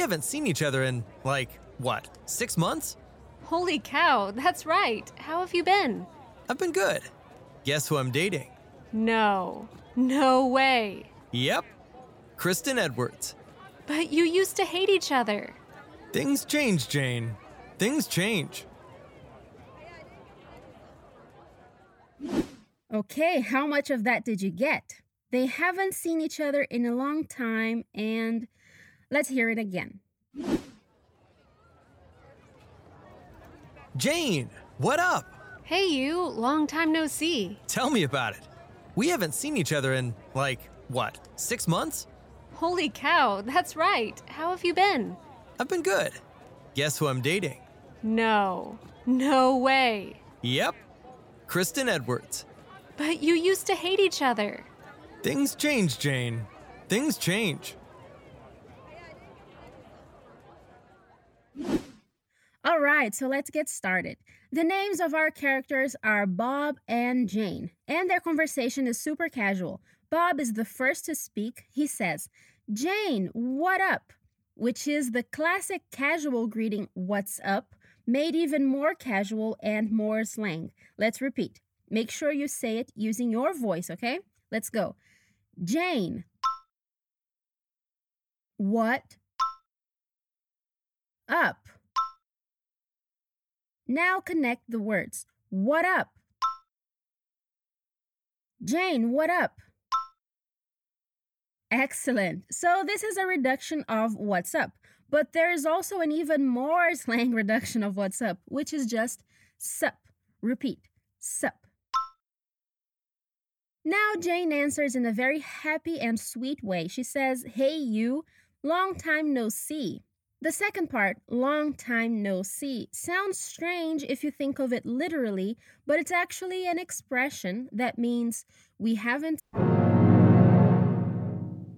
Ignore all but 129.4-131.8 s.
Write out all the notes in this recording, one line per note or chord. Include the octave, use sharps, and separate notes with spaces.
G#2 B2 D#3 F3 F#3 A#3